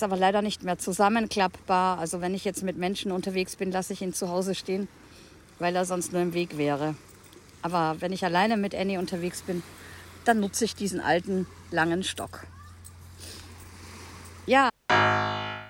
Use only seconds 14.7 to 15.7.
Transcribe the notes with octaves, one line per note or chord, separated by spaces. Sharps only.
G#1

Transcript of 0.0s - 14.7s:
aber leider nicht mehr zusammenklappbar. Also wenn ich jetzt mit Menschen unterwegs bin, lasse ich ihn zu Hause stehen, weil er sonst nur im Weg wäre. Aber wenn ich alleine mit Annie unterwegs bin, dann nutze ich diesen alten langen Stock. Ja,